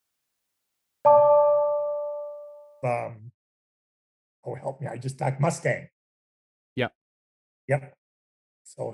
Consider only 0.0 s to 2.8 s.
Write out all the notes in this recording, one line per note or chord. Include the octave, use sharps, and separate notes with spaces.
D5 A5 D6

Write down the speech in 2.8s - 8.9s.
um oh help me, I just talked Mustang. Yep. Yep. So